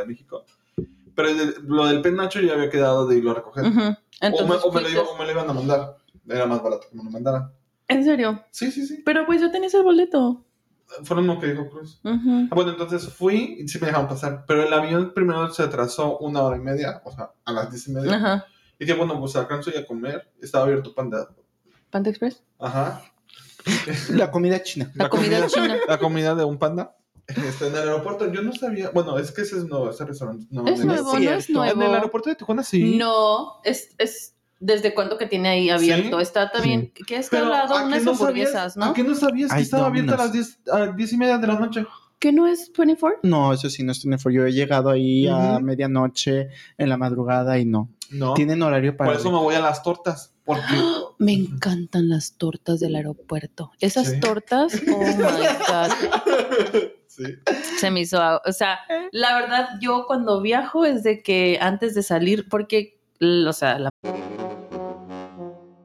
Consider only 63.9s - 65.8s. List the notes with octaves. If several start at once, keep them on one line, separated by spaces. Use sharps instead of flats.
G#2 F#3
G2
F#2
G#2
A2 F#3
G#2
E2 F#3
F2
F#2
F3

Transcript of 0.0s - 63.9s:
de México. Pero de- lo del penacho ya había quedado de irlo a recoger. O, me, o me lo iba- o me lo iban a mandar. Era más barato que me lo mandaran. ¿En serio? Sí, sí, sí. Pero pues yo tenía ese boleto. Fueron lo que dijo Cruz. Ah, Bueno, entonces fui y sí me dejaron pasar. Pero el avión primero se atrasó una hora y media, o sea, a las diez y media. Ajá. Y dije, bueno, pues alcanzo ya a comer. Estaba abierto Panda. ¿Panda Express? Ajá. La comida china. La comida china. La comida de un panda. Este, en el aeropuerto, yo no sabía. Bueno, es que ese es nuevo, ese restaurante. No, Es nuevo, no es cierto. En el nuevo. aeropuerto de Tijuana sí. No, es, es desde cuándo que tiene ahí abierto. ¿Sí? Está también. ¿Qué es que Pero, al lado ¿a qué unas no hamburguesas, sabías, no? ¿A qué no sabías que Ay, estaba abierta a las Domino's. 10, a 10 y media de la noche? ¿Que no es 24? No, eso sí no es 24. Yo he llegado ahí a Ujú. medianoche en la madrugada y no. No. Tienen horario para. Por eso me voy a las tortas. Porque. Me encantan las tortas del aeropuerto. Esas Sí. tortas, oh my God. sí. Se me hizo, o sea, la verdad, yo cuando viajo es de que antes de salir, porque, o sea, la